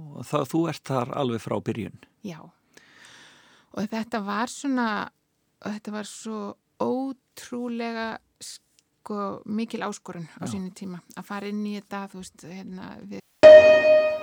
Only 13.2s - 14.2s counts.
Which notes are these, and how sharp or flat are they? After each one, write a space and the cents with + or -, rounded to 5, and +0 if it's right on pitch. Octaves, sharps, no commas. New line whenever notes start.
D#5 -15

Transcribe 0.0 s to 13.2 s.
það, þú ert þar alveg frá byrjun. Já. Og þetta var svona, þetta var svo ótrúlega sko mikil áskorun á sínu tíma að fara inn í þetta, þú veist, hérna, við